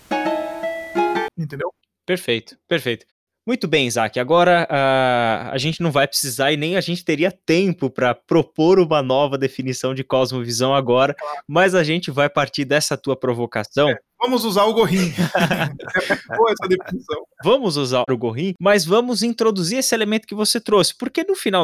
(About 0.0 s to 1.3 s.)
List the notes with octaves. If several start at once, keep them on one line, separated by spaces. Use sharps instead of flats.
D#4 C#5 F#5 G#5
E4 D#5 A5
E5
F4 G#4 G#5
G4 A4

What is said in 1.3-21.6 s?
entendeu? Perfeito, perfeito. Muito bem, Isaac. Agora ah, a gente não vai precisar e nem a gente teria tempo para propor uma nova definição de cosmovisão agora, mas a gente vai partir dessa tua provocação. Vamos usar o gorrinho. é boa essa definição. Vamos usar o Gorrin, mas vamos introduzir esse elemento que você trouxe, porque no final